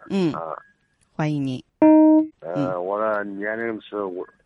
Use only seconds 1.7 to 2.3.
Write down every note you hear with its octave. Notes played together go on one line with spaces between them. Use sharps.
D#4